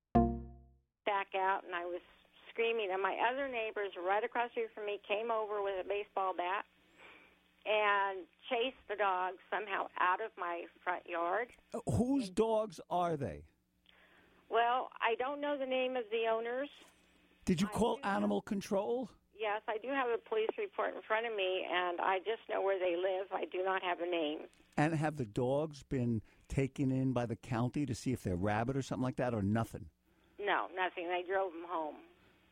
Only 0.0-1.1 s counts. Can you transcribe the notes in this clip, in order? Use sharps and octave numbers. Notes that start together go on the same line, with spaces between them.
C2 A#3 F4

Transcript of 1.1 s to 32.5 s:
back out, and I was screaming. And my other neighbors, right across the street from me, came over with a baseball bat and chased the dogs somehow out of my front yard. Uh, Whose dogs are they? Well, I don't know the name of the owners. Did you call animal control? Yes, I do have a police report in front of me, and I just know where they live. I do not have a name. And have the dogs been taken in by the county to see if they're rabid or something like that, or nothing? No, nothing. They drove them home.